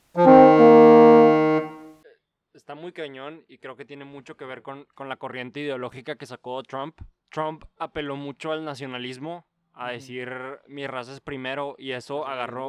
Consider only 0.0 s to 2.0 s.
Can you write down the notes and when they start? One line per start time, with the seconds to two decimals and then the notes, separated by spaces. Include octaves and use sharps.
0.16 F3
0.26 D#3 C4
0.60 A#3